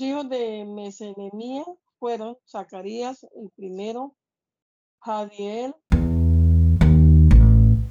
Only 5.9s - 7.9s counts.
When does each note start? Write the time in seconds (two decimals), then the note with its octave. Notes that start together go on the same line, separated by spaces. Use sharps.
5.92 E2
6.81 D#2
7.31 A1